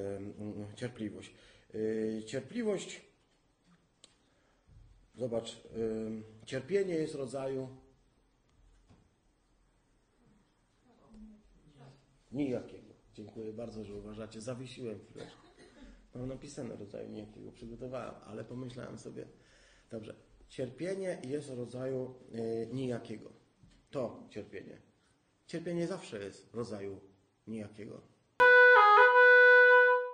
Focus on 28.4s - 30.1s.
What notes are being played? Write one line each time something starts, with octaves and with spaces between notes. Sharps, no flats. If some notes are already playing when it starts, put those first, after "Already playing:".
Already playing: B4
G#4
B4
B4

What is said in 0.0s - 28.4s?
cierpliwość. E, cierpliwość, zobacz, cierpienie jest rodzaju nijakiego. Dziękuję bardzo, że uważacie. Zawiesiłem chwileczkę. Mam napisane rodzaju nijakiego, przygotowałem, ale pomyślałem sobie, dobrze, cierpienie jest rodzaju e, nijakiego. To cierpienie. Cierpienie zawsze jest rodzaju nijakiego.